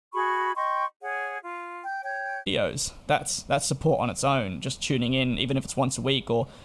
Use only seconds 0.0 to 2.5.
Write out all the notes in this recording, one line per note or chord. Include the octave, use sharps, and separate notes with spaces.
F#4 G#4 B5 C#6
D#5 G5 C6 C#6
G#4 C#5 F#5
F4
G5
C#5 G5